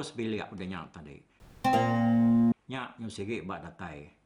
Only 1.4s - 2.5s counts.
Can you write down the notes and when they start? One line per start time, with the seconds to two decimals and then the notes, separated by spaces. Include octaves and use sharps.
1.64 C4
1.73 A#2 A#3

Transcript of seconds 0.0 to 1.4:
sebeli aku dia tadi.